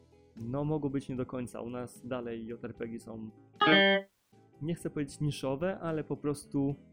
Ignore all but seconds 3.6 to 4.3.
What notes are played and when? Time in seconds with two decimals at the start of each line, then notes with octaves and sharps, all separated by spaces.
3.61 G#4
3.67 D#3
3.72 G3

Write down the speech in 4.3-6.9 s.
nie chcę powiedzieć niszowe, ale po prostu